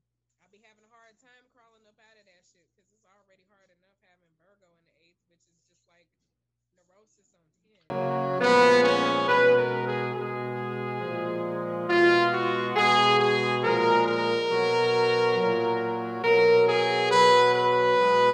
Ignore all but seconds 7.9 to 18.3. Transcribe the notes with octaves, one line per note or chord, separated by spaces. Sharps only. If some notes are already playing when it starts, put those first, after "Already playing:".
Already playing: C#3 F#3 A#3
A#2 F3 G#3 B3
C#4
B2 G#3 B4
A#4
G#4
B2 G#3 G#4
A#2 F3 G#3
B2 G#3 F4
F#4
B2 G#3 G#4
G#4
A#2 F3 G#3 A#4
A#4
B2 F#3
A#2 F#3
B2 F#3 A#4
G#4
B2 F#3 B4
B4
B2 G#3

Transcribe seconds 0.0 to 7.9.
I be having a hard time crawling up out of that shit because it's already hard enough having Virgo in the eighth, which is just like neurosis on ten.